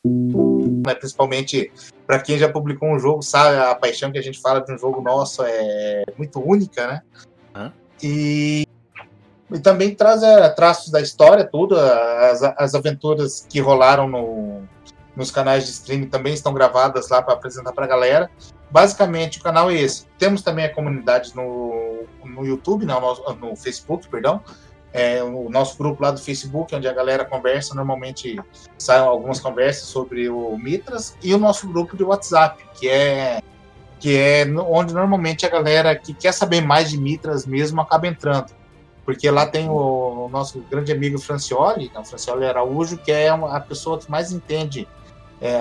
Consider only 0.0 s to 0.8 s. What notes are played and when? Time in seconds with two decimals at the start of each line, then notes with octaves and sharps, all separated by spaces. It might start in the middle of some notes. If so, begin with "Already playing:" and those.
0.04 B2
0.34 G3 C4 E4
0.65 B2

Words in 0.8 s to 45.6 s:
né? Principalmente para quem já publicou um jogo, sabe a paixão que a gente fala de um jogo nosso é muito única, né? E e também traz é, traços da história, tudo, as, as aventuras que rolaram no, nos canais de streaming também estão gravadas lá para apresentar para a galera. Basicamente, o canal é esse. Temos também a comunidade no, no YouTube, não, no, no Facebook, perdão. É, o nosso grupo lá do Facebook, onde a galera conversa, normalmente saem algumas conversas sobre o Mitras, e o nosso grupo de WhatsApp, que é que é onde normalmente a galera que quer saber mais de Mitras mesmo acaba entrando. Porque lá tem o, nosso grande amigo Francioli, o Francioli Araújo, que é a pessoa que mais entende, é